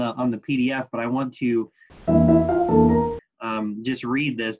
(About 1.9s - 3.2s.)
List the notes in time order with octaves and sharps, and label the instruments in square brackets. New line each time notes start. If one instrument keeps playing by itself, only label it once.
[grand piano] E2 E3 A#3 D4 E4 E5
E4 E5
F4 F5
E2 E3 A#3 D4 A4 A5
A#4 A#5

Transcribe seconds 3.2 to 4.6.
um, just read this.